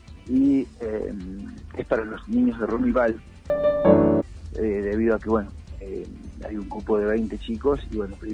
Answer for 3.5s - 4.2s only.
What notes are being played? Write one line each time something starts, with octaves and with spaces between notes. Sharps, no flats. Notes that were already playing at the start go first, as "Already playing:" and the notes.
Already playing: D5
D5
F#2 E3 A3 D4 C#5